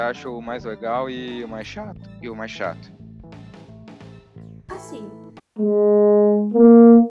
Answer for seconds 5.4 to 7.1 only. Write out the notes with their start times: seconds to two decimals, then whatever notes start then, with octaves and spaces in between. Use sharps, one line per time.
5.58 G#3
6.54 A#3